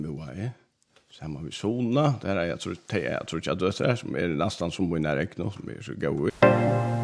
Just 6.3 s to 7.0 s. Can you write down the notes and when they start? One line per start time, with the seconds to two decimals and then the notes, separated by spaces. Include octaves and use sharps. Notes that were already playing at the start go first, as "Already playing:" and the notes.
6.42 A#2 G3 D4 G4 C5
6.67 A#2